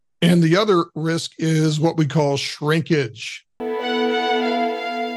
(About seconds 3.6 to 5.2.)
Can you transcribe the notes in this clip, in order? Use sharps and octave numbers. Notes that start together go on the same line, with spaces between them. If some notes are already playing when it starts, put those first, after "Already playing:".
Already playing: B3 E4 A4
F#5
F#5
F5
F5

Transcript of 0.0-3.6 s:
And the other risk is what we call shrinkage.